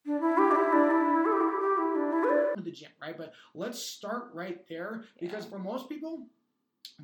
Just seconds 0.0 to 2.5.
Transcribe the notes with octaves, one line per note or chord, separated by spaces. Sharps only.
D4
E4
G4
D4
E4
D4
E4
A4
G4
E4
G4
G4
E4
D4
E4
B4
D5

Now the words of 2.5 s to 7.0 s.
to the gym, right? But let's start right there because for most people,